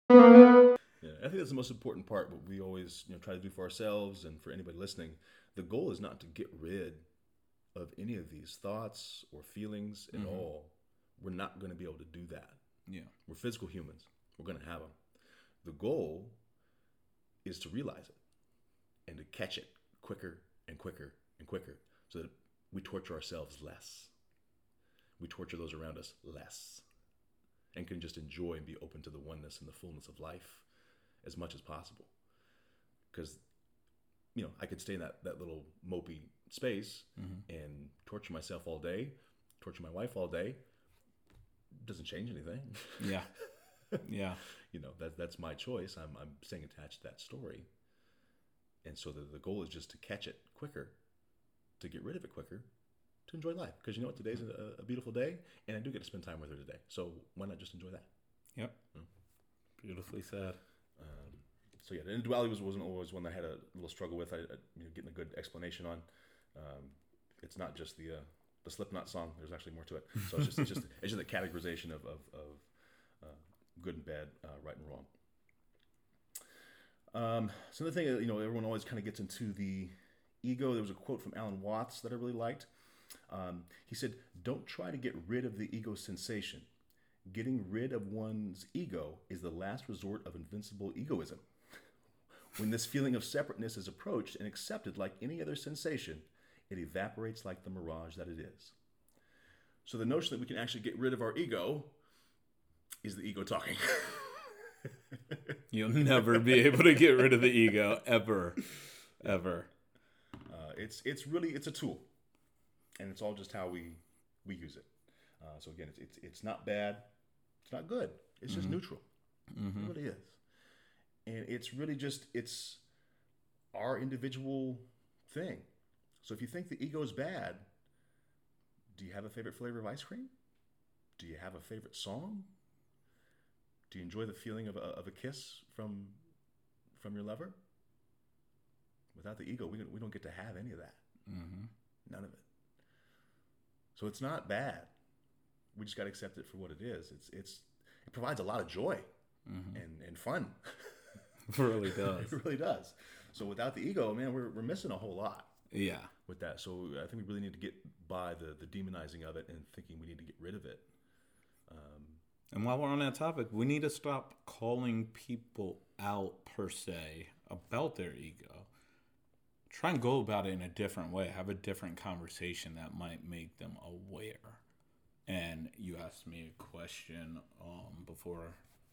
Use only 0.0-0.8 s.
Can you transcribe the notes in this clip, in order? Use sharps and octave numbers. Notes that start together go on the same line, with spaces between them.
B3
A#3
B3